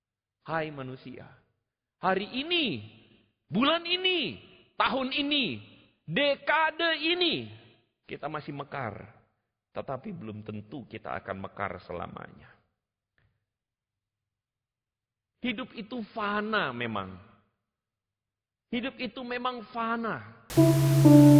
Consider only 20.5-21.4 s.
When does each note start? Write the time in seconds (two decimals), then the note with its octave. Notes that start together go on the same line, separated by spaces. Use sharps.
20.57 C#3 E4
21.05 D4